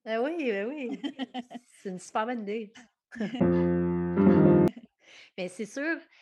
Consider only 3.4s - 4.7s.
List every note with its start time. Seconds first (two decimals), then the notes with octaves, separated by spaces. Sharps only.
3.41 F2 F3
4.16 G2 G3
4.26 F2 F3
4.36 D#3
4.45 F3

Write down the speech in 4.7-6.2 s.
Mais c'est sûr,